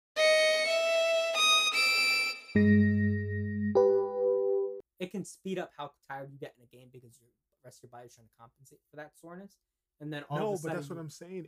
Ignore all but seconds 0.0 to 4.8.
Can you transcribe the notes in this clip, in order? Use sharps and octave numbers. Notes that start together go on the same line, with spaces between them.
D#5 C#7
E5
D#6
E6 D7
G2 G#3 A#6
G4 B4